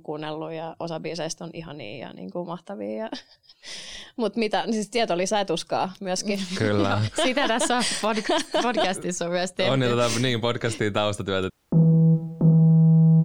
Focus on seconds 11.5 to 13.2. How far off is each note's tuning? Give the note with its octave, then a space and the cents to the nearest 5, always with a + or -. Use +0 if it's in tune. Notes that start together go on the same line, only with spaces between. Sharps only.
E3 -25
E3 -35